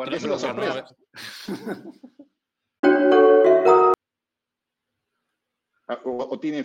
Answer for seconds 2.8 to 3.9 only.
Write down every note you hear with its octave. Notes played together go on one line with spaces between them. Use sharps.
D4 F#4 C#5 G5
G4 A4 C#5 F#5
F#4 E5
A#4 F#5 A#5 D#6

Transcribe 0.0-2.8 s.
guardarse sorpresa.